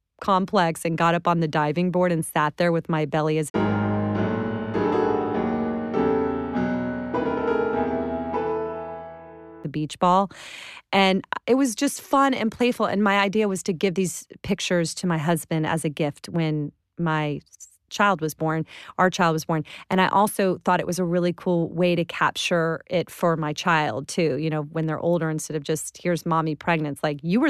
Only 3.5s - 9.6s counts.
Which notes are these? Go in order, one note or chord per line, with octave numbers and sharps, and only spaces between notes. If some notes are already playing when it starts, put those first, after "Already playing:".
G#1 G#2 D#3 F#3 G#4 A#4
A#1 A2 F#3
A1 G2 D#3 F#3 G#4
A4
F#4 G#4
D#2 D#3 F#3
E2 C#3 F#3 G4 A4
E2 B2 F#3
D2 C3 D#3 B4
A#4
A4
G#4 A#4
E2 C3 E3
E3 A4 B4